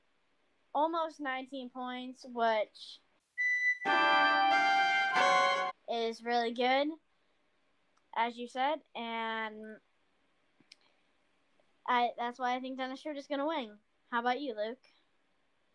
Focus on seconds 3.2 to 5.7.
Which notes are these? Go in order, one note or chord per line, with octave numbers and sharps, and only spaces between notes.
B6
D4 E4 G5
F5
C#5 F#5 C6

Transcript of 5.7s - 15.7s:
is really good, as you said, and I that's why I think Dennis Schroeder is going to win. How about you, Luke?